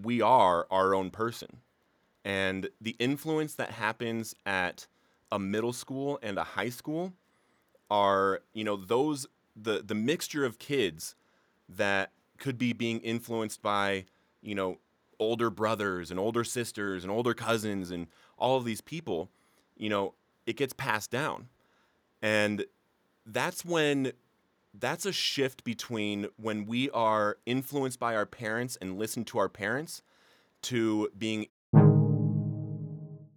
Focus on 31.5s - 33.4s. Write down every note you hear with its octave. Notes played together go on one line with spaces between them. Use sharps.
A2 D3 D#3 G#3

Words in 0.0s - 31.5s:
we are our own person. And the influence that happens at a middle school and a high school are, you know, those the the mixture of kids that could be being influenced by, you know, older brothers and older sisters and older cousins and all of these people, you know, it gets passed down. And that's when that's a shift between when we are influenced by our parents and listen to our parents to being